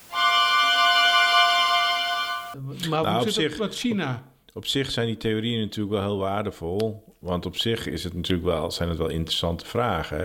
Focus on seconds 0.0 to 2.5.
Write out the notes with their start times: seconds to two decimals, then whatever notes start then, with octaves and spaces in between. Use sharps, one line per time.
0.14 F5 C6 D6 F#6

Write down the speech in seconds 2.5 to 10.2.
Maar Nou, hoe op zit het met China? Op zich zijn die theorieën natuurlijk wel heel waardevol. Want op zich is het natuurlijk wel, zijn het wel interessante vragen.